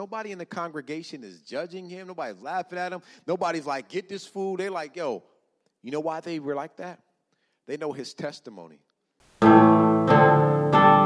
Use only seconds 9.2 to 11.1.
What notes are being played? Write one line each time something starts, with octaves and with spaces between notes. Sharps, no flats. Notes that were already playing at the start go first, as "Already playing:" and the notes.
A2 E3 A3
D3 F3 C4
G3 D4 A4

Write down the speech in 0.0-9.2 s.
nobody in the congregation is judging him. Nobody's laughing at him. Nobody's like, "Get this fool." They're like, "Yo, you know why they were like that? They know his testimony